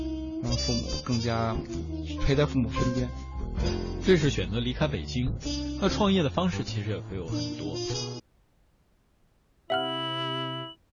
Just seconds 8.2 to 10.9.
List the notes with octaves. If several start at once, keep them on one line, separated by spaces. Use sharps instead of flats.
C3 E4 E5 F#5 F6 F#7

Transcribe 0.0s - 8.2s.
让父母更加陪在父母身边。这是选择离开北京，那创业的方式其实也会有很多。